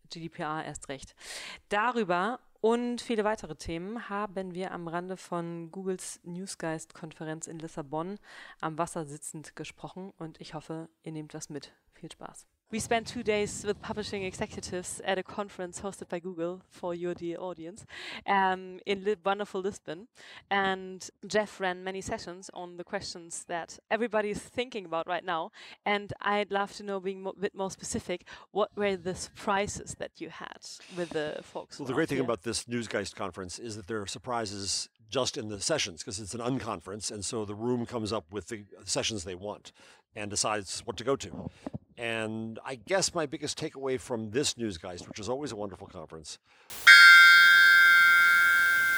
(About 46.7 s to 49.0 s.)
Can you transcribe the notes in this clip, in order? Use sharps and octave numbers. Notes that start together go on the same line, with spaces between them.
F6 G6 G#6 A#6 C7 C#7